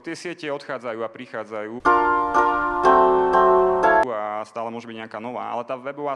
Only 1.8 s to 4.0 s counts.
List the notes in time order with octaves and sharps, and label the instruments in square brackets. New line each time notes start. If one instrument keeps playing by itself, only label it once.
[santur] D4 F4 A#4
D4 F4 A#4
F#3 A3 C4
F#3 A3 C4
E4 A4 C#5 F5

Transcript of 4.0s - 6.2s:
a stále môže byť nejaká nová, ale tá webová